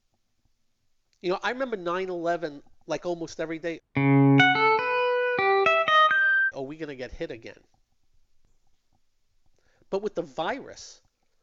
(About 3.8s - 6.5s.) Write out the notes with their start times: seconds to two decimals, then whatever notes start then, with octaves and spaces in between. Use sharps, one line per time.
3.97 C#3
4.40 F#5
4.55 A4
4.79 B4
5.39 G4
5.66 E5
5.88 D#5
6.11 G6